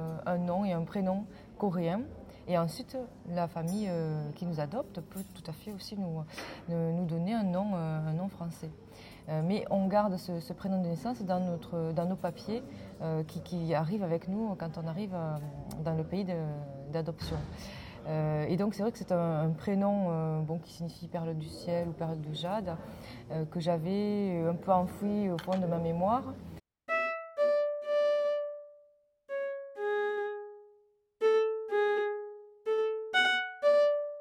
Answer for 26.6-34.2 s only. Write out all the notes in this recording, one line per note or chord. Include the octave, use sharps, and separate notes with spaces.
E5
D5
D5
C#5
G#4
A4
G#4
A4
F#5
D5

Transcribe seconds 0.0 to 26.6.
un nom et un prénom coréen. Et ensuite, la famille qui nous adopte peut tout à fait aussi nous, nous donner un nom, un nom français. mais on garde ce, ce, prénom de naissance dans, notre, dans nos papiers qui, qui, arrivent avec nous quand on arrive dans le pays d'adoption. Euh, et donc c'est vrai que c'est un, prénom euh, bon, qui signifie perle du ciel ou perle de jade, euh, que j'avais un peu enfoui au fond de ma mémoire